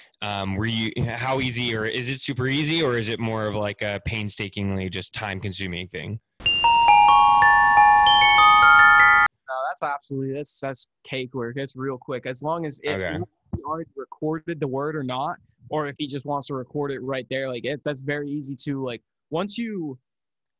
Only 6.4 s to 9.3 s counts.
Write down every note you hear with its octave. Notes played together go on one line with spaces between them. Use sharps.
F7
A#5
G#5
C#6
A6
G#5
G7
C#7
D#6
F6
A6
B6